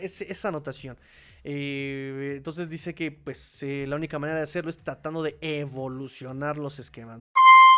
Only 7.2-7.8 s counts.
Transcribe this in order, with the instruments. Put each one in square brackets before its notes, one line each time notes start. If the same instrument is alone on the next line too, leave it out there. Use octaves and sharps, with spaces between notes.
[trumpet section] C6